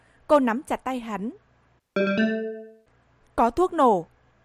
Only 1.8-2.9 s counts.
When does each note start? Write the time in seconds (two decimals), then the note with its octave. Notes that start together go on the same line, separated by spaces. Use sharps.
1.96 G3
2.07 G3
2.18 A3